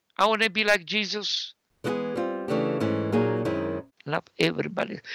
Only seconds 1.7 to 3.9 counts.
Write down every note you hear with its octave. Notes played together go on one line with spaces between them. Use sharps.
E3 G#3 B3 E4 G#4
G3 C4 F4
C#3 E3 A3 D4 G4
G#2 E3 A3 C#4 E4
A#2 F#3 A#3 D#4 G#4
F#2 D#3 G#3 C4 E4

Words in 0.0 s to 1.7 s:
I want to be like Jesus.